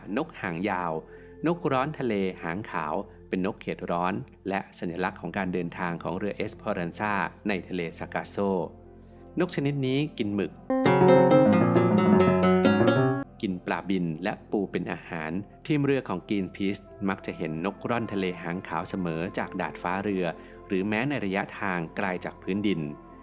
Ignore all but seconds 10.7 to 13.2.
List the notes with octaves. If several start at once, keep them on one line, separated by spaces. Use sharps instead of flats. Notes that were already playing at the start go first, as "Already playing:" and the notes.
Already playing: C4
C#3 F#3
F#3
C4
F#3
D#3 C4
G#2
F3
A#2
A#2 F#3
G#2
F#3
G#2
F#2
F#3
F#2
F#3
G#2 C#4
A#2
C#4
C3